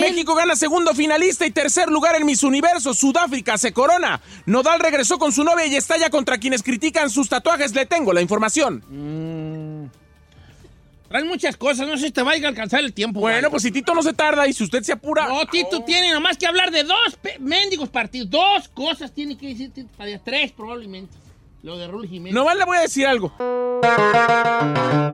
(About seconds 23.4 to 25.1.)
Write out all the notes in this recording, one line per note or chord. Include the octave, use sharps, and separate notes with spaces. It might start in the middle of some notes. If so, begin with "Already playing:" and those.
Already playing: B3
A#3
G#3
A#3
A#3
A#3
D3
B2
D3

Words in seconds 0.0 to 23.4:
México gana segundo finalista y tercer lugar en Miss Universo. Sudáfrica se corona. Nodal regresó con su novia y estalla contra quienes critican sus tatuajes. Le tengo la información. Traen muchas cosas, no sé si te va a alcanzar el tiempo. Bueno, pues si Tito no se tarda y si usted se apura. No, Tito tiene nada más que hablar de dos mendigos partidos. Dos cosas tiene que decir Tito. Tres probablemente. Lo de Raúl Jiménez. Nomás le voy a decir algo.